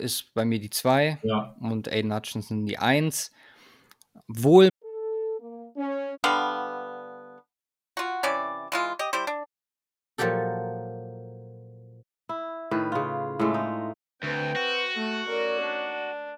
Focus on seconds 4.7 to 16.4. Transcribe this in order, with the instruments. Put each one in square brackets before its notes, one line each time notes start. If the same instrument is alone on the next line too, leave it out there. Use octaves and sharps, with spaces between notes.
[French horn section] A4
A#3
C#4
[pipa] D3 G3 B3 F5
F4 F#4
C3 E3 C#4 D5
E3 G#3 F4
G4 D#5
G3 E4 G4 C5
D4
[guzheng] A#2 F3 F#3 G4 A4
[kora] E4
A2 D#3 B4
C#3 F4
A2 G#3 A3 F4
D#4
[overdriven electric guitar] D2 [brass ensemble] C4 B4 [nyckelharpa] G5
[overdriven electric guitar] F#4
[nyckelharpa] A3
[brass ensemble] C#4 D#4 D5 [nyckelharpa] A#4
[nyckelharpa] D4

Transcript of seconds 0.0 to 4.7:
ist bei mir die 2 ja. und Aiden Hutchinson die 1. Wohl